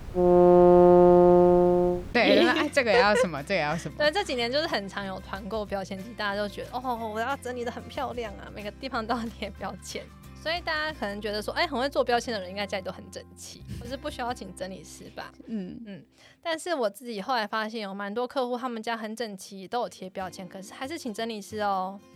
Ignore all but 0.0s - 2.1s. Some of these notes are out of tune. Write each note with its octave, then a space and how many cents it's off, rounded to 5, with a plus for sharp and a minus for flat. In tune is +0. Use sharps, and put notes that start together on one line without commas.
F3 +25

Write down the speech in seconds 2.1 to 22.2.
对，哎，这个要什么？这个要什么？对，这几年就是很常有团购标签机，大家都觉得哦，我要整理的很漂亮啊，每个地方都要贴标签。所以大家可能觉得说，哎、欸，很会做标签的人应该家里都很整齐，或是不需要请整理师吧？嗯嗯。但是我自己后来发现，有蛮多客户他们家很整齐，都有贴标签，可是还是请整理师哦。